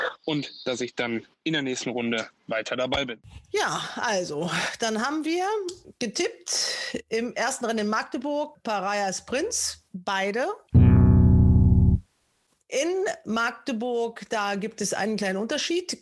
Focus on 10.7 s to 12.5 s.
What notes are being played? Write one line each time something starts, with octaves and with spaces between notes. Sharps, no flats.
D1 F#2 B2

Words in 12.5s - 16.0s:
In Magdeburg, da gibt es einen kleinen Unterschied.